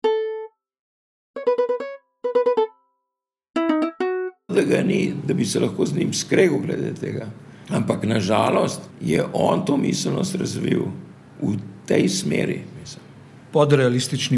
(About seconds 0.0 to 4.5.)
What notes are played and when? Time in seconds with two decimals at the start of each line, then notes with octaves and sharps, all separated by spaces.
0.04 A4
1.36 C#5
1.47 B4
1.58 B4
1.69 B4
1.80 C#5
2.24 B4
2.35 B4
2.46 B4
2.57 A4
3.56 E4
3.69 D#4
3.82 E4
4.00 F#4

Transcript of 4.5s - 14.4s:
da ga ni, da bi se lahko z njim skregal glede tega. Ampak nažalost je on to miselnost razvil v tej smeri. Mislim. Podrealistični